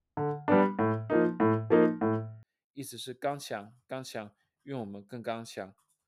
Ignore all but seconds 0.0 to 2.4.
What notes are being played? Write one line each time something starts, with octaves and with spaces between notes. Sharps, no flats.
D3
G3 B3 D4
A2
F3 A#3 D#4
A2
F3 A#3 D#4
A2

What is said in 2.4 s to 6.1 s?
意思是刚强刚强，愿我们更刚强。